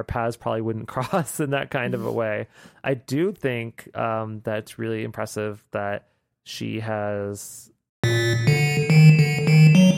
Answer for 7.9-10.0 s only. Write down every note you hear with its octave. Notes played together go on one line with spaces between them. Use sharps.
A#2
D3
D#3
D3
D#3
F#3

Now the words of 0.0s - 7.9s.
paths probably wouldn't cross in that kind of a way. I do think um that's really impressive that she has